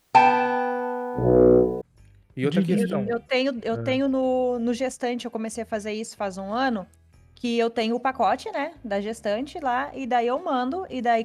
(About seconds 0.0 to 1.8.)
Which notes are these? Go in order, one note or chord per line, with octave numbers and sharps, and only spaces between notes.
B3 G5 A5
B1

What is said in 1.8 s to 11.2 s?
E outra de- questão. Eu tenho, eu Ah. tenho no, no gestante, eu comecei a fazer isso faz um ano, que eu tenho o pacote, né, da gestante lá, e daí eu mando, e daí